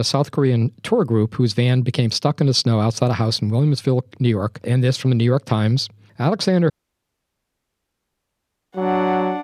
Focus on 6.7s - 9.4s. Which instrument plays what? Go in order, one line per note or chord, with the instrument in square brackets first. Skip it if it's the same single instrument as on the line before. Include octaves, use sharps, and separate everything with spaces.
[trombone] F#3 [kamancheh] D4 F#5